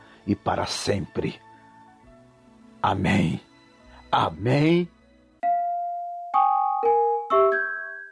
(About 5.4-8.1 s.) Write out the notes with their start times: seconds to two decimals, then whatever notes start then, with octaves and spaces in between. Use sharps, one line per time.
5.43 F5
6.34 G5 G#5 C#6 D#6
6.83 A#4 G#5
7.30 G4 E5 C#6 E6
7.52 G6 G#6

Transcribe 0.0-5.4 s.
e para sempre. Amém. Amém